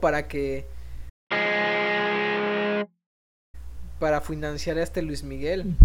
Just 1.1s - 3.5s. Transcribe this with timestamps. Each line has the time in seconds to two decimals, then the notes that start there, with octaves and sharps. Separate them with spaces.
1.32 F3 G#3